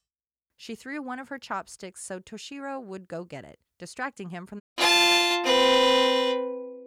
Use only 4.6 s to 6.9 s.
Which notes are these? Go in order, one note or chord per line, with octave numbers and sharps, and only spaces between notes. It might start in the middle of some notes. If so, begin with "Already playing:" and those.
F4 A5
C4 B4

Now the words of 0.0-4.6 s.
She threw one of her chopsticks so Toshiro would go get it, distracting him from